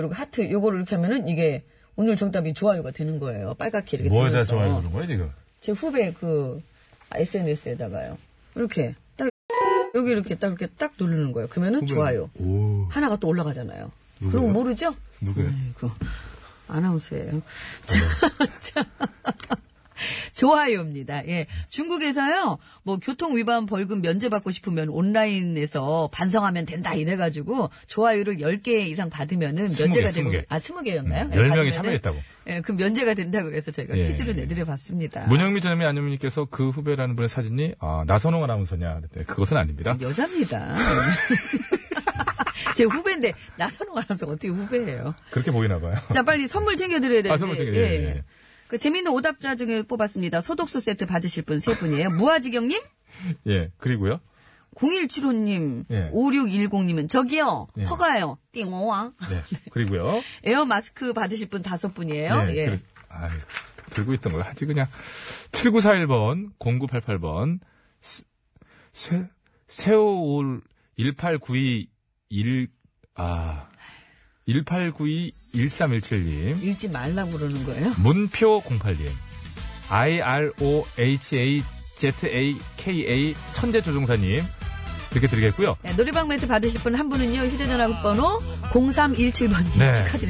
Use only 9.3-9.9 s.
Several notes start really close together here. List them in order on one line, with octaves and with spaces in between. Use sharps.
A#4 B5 B4 G4 F#4